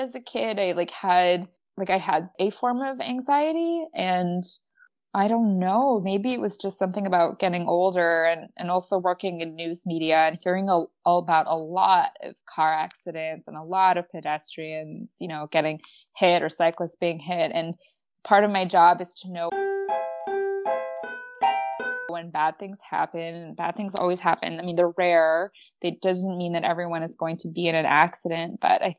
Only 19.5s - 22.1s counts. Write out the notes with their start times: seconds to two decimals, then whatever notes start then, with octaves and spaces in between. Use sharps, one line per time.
19.52 G4
19.89 C5 E5 G#5
20.27 G4
20.65 C5 E5 G#5
21.03 B4
21.41 E5 G5 A#5
21.80 B4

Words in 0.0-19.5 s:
as a kid I like had like I had a form of anxiety and I don't know. Maybe it was just something about getting older and, and also working in news media and hearing a, all about a lot of car accidents and a lot of pedestrians, you know, getting hit or cyclists being hit. And part of my job is to know